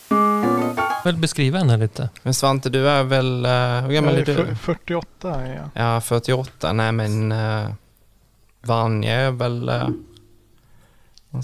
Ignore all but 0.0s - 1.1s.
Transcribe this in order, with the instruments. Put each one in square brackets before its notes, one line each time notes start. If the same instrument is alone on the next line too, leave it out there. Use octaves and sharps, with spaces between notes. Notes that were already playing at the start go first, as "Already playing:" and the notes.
[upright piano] G#3 [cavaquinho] D6
[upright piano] A#2 B3 C#4 [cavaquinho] D5 G#5
[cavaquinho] A4 D#5
[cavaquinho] A4 [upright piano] G5 C#6 F6
[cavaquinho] D#5 G#5 C6